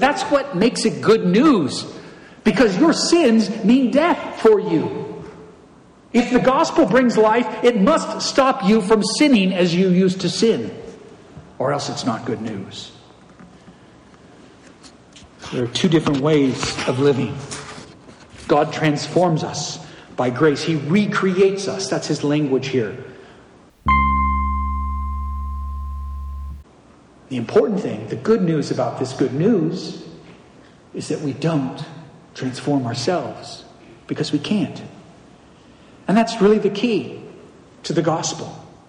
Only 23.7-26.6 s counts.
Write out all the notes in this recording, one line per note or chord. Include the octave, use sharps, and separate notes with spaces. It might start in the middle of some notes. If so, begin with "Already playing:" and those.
C#2 C6 C7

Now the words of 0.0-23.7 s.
That's what makes it good news. Because your sins mean death for you. If the gospel brings life, it must stop you from sinning as you used to sin or else it's not good news. There are two different ways of living. God transforms us by grace, He recreates us. That's His language here.